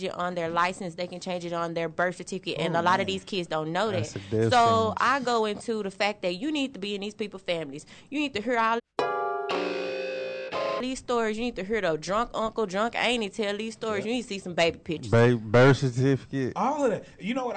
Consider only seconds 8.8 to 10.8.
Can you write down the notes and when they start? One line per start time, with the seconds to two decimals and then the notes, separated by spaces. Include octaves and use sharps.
8.99 G4 G#4 B4 D5 F5
9.51 F#3 D4 A#4 C5
10.53 G#4 A4 C5 C#5 D#5 E5 C6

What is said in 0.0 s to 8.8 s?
it on their license they can change it on their birth certificate and Oh, a lot man. of these kids don't know That's that so i go into the fact that you need to be in these people's families you need to hear all